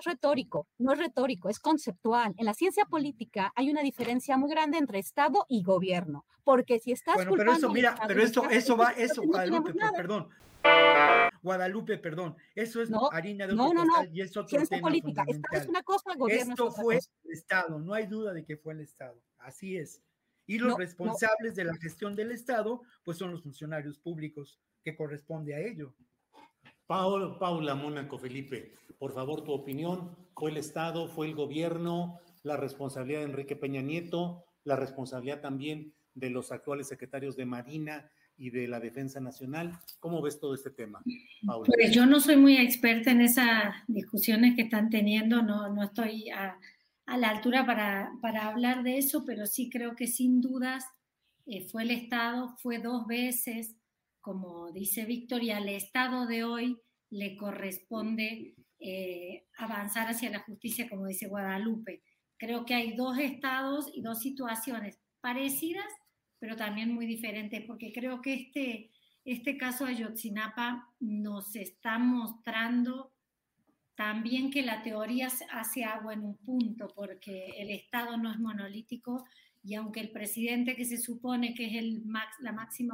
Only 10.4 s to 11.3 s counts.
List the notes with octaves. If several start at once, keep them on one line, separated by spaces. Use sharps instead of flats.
C#3 E3 D4
D3
A2 C#3 F3 A#3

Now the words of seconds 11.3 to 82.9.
Guadalupe, perdón, eso es harina de otro no, no, no. y es otro ciencia tema política, fundamental. es una cosa, gobierno Esto es otra fue cosa. el Estado, no hay duda de que fue el Estado, así es. Y los No, responsables de la gestión del Estado, pues son los funcionarios públicos que corresponde a ello. Paula, Paula Mónaco Felipe, por favor, tu opinión. ¿Fue el Estado, fue el gobierno, la responsabilidad de Enrique Peña Nieto, la responsabilidad también de los actuales secretarios de Marina y de la Defensa Nacional? ¿Cómo ves todo este tema, Paula? Pues yo no soy muy experta en esas discusiones que están teniendo, no, no estoy a, a la altura para, para, hablar de eso, pero sí creo que sin dudas eh, fue el Estado, fue dos veces, como dice Víctor, y al Estado de hoy le corresponde eh, avanzar hacia la justicia, como dice Guadalupe. Creo que hay dos estados y dos situaciones parecidas, pero también muy diferentes, porque creo que este, este caso de Ayotzinapa nos está mostrando también que la teoría hace agua en un punto, porque el Estado no es monolítico y aunque el presidente que se supone que es el max, la máxima